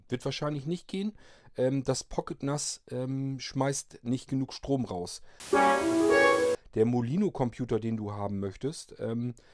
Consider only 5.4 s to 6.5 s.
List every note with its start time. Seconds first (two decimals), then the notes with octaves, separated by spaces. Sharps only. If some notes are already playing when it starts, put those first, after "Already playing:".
5.53 G3 A#3 C#4 G4
5.81 E4
5.91 E4
6.00 G#4
6.09 C#4 G4 A#4 C#5
6.20 B4
6.29 A#4
6.38 B4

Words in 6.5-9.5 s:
Der Molino-Computer, den du haben möchtest, ähm,